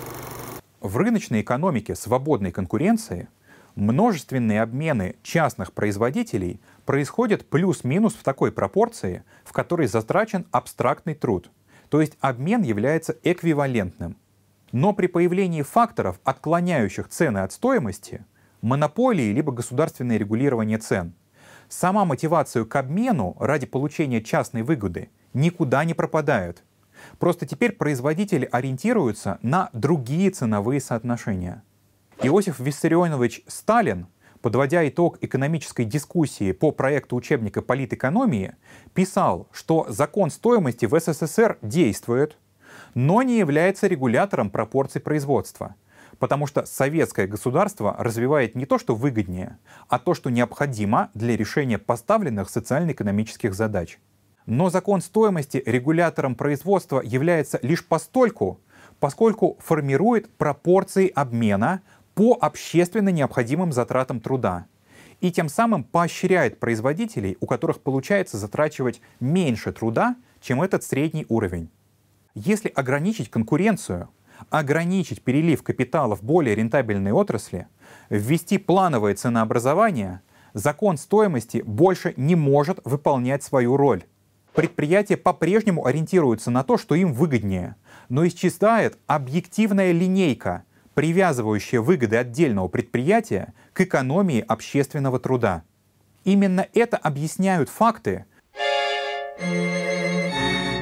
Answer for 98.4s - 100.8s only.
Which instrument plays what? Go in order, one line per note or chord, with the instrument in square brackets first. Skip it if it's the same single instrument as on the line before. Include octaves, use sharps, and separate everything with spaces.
[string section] G#4 C#5 D5 F5
F3 A4 C#5 C7
B1 C#3 F#3 A5 A#6 C#7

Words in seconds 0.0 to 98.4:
В рыночной экономике свободной конкуренции множественные обмены частных производителей происходят плюс-минус в такой пропорции, в которой затрачен абстрактный труд. То есть обмен является эквивалентным. Но при появлении факторов, отклоняющих цены от стоимости, монополии либо государственное регулирование цен. Сама мотивация к обмену ради получения частной выгоды никуда не пропадает. Просто теперь производители ориентируются на другие ценовые соотношения. Иосиф Виссарионович Сталин, подводя итог экономической дискуссии по проекту учебника политэкономии, писал, что закон стоимости в СССР действует, но не является регулятором пропорций производства– Потому что советское государство развивает не то, что выгоднее, а то, что необходимо для решения поставленных социально-экономических задач. Но закон стоимости регулятором производства является лишь постольку, поскольку формирует пропорции обмена по общественно необходимым затратам труда и тем самым поощряет производителей, у которых получается затрачивать меньше труда, чем этот средний уровень. Если ограничить конкуренцию, ограничить перелив капитала в более рентабельные отрасли, ввести плановое ценообразование, закон стоимости больше не может выполнять свою роль. предприятия по-прежнему ориентируются на то, что им выгоднее, но исчезает объективная линейка, привязывающая выгоды отдельного предприятия к экономии общественного труда. Именно это объясняют факты,